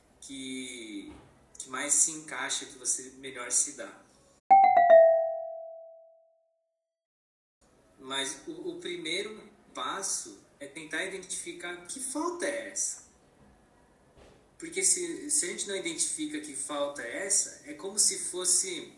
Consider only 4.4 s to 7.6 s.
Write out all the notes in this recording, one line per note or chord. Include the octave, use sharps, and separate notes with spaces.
G5
F#5
F5
E5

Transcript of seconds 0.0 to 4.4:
que, que mais se encaixa, que você melhor se dá.